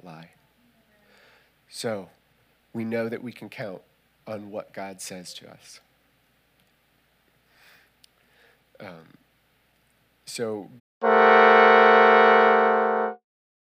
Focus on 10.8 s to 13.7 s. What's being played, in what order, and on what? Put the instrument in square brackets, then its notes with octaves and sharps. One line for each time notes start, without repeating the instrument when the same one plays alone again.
[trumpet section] A3 G4 A#4 C5 F#5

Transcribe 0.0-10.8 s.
lie. So we know that we can count on what God says to us. Um, so